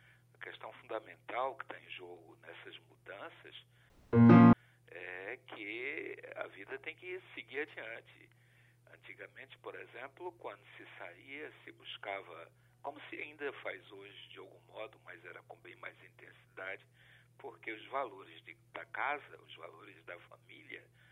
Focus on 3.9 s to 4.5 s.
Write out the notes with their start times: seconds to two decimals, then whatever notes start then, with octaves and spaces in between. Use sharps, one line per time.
4.13 A#2
4.29 F3 C#4